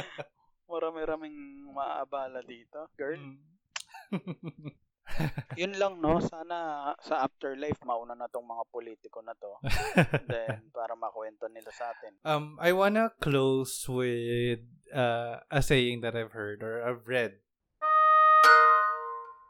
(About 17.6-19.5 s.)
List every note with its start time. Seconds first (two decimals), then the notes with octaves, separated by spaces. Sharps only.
17.83 D#5
18.44 A#4 C6 F#6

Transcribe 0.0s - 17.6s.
Marami-raming maaabala dito. Girl, Mm. yun lang no. Sana sa afterlife mauna na tong mga politiko na to. Then, para makwento nila sa atin. Um, I wanna close with uh, a saying that I've heard or I've read